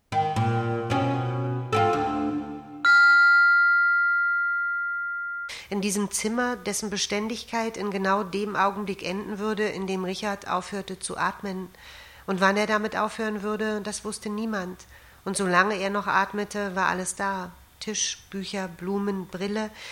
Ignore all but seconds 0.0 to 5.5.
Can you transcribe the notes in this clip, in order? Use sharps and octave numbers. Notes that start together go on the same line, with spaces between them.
D#3
A#2
B2 C#4
F4 G4 A4
D2
F6 B6